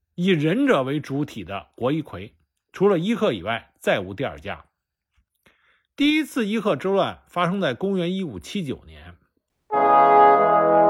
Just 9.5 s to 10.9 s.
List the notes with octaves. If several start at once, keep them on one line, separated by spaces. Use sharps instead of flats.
E2 C#3 G#3 G#4
E2 E3 G#3